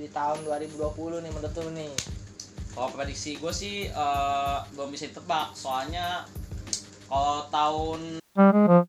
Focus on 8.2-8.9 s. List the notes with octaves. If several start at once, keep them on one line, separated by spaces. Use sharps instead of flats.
G3
G#3
F3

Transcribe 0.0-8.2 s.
di tahun 2020 nih menurut lu nih? Kalau prediksi gue sih eh, belum bisa ditebak soalnya kalau tahun